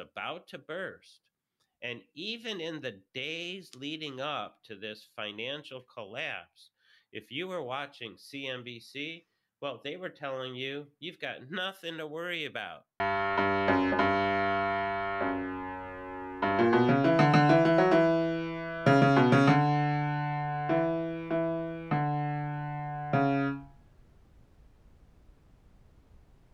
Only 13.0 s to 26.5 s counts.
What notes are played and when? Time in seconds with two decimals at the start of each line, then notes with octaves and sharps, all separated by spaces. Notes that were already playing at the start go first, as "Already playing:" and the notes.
Already playing: G2
13.37 G2
13.68 F#2
13.92 F#2
13.99 G2
15.21 F#2
16.42 G2
16.59 A#2
16.73 B2
16.89 C#3
17.04 E3
17.19 D3
17.34 D3
17.49 E3
17.65 E3
17.78 F#3
17.91 E3
18.86 C#3
19.02 C#3
19.16 B2
19.32 C#3
19.48 D3
20.69 E3
21.31 E3
21.91 D3
23.13 C#3